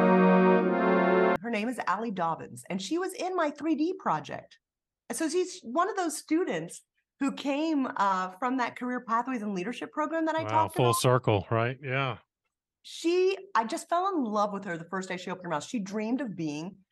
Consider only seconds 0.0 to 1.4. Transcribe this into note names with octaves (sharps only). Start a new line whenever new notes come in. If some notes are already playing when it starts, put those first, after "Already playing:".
Already playing: F#3 A#3 D#4
F#3 A3 C4 F4